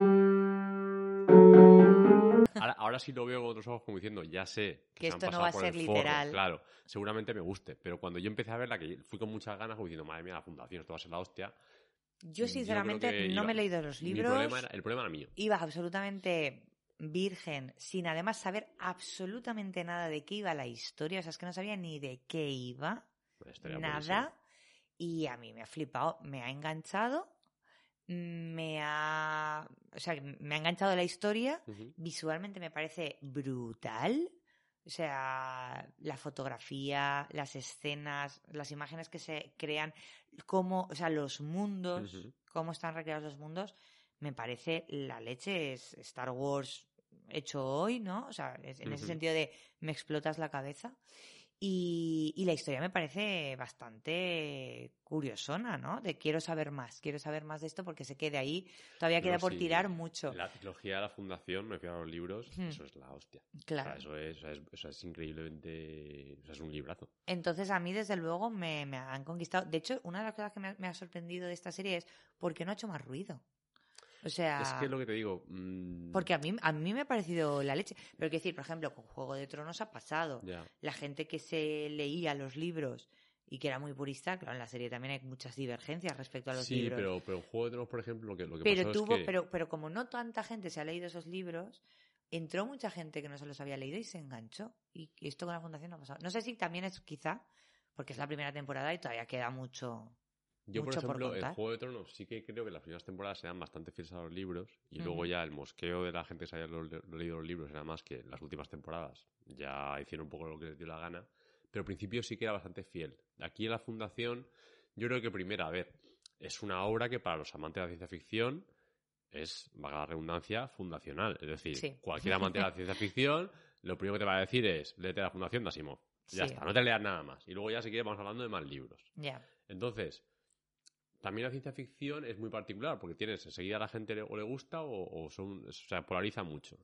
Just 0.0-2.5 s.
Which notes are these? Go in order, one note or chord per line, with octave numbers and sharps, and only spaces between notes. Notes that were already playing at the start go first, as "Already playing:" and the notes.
Already playing: G3 G4
F#3 F#4 A4
F#3 F#4
G3 G4
G#3 G#4
A#3